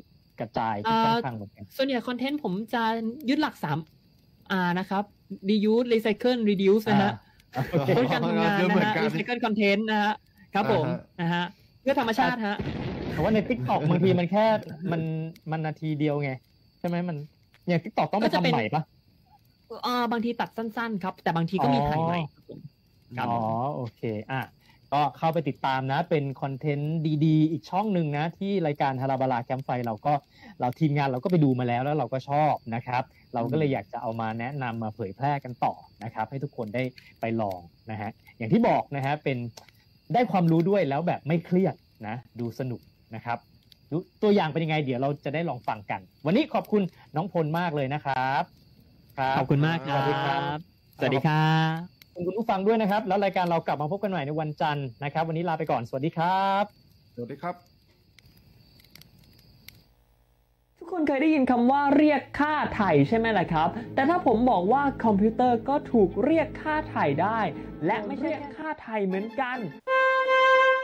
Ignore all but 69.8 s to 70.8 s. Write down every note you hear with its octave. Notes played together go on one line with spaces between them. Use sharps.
C5
C5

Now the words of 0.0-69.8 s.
กระจายทุกเอ่อช่องทางเหมือนกันส่วนใหญ่คอนเทนต์ผมจะยึดหลัก 3 R นะครับ reuse recycle reduce นะฮะ โอเคลดการทำงานคือเหมืนะอนฮะกันนะฮะ recycle content นะฮะ ครับผมอ่าฮะนะฮะเพื่อธรรมชาติฮะ แต่ว่าใน TikTok บางทีมันแค่ มันมันนาทีเดียวไงใช่ไหมมัน อย่าง TikTok ต้องไปก็จะเป็นทำใหม่ปะ อ่าบางทีตัดสั้นๆ ครับ แต่บางทีก็มีอ๋อถ่ายใหม่ครับผมครับอ๋อโอเคอะก็เข้าไปติดตามนะ เป็นคอนเทนต์ดีๆ อีกช่องหนึ่งนะ ที่รายการฮาราบาลาแคมป์ไฟเราก็เราทีมงานเราก็ไปดูมาแล้วแล้วเราก็ชอบนะครับเราก็เลยอยากจะเอามาแนะนำมาเผยแพร่กันต่อนะครับ ให้ทุกคนได้ไปลองนะฮะอย่างที่บอกนะฮะเป็นได้ความรู้ด้วยแล้วแบบไม่เครียดนะดูสนุกนะครับดูตัวอย่างเป็นยังไงเดี๋ยวเราจะได้ลองฟังกัน วันนี้ขอบคุณน้องพลมากเลยนะครับครับขอบคุณมากครัสวัสดีครับบสวัสดีครับขอบคุณผู้ฟังด้วยนะครับ แล้วรายการเรากลับมาพบกันใหม่ในวันจันทร์นะครับ วันนี้ลาไปก่อนสวัสดีครับสวัสดีครับทุกคนเคยได้ยินคำว่าเรียกค่าไถ่ใช่ไหมล่ะครับ แต่ถ้าผมบอกว่าคอมพิวเตอร์ก็ถูกเรียกค่าไถ่ได้และไม่ใช่แค่ค่าไถ่เหมือนกัน